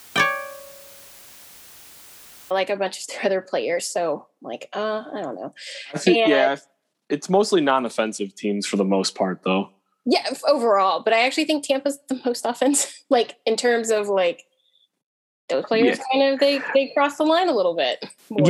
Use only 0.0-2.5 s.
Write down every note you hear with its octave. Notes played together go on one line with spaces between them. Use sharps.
C#5 D5 G5